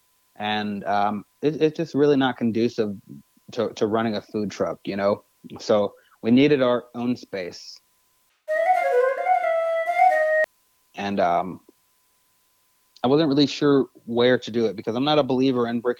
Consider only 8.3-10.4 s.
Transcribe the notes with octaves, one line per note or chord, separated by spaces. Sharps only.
D#5
E5
F#5
F5
C#5
B4
C5
C#5
F5
F#5
F5
E5
F5
F#5
D#5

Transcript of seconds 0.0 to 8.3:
and um, it, it's just really not conducive to, to running a food truck, you know. So we needed our own space,